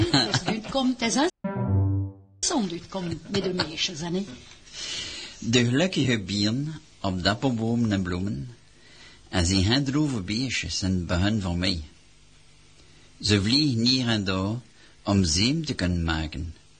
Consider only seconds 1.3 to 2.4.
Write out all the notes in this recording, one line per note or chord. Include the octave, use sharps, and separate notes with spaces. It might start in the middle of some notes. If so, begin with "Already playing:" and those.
G3
B2
G2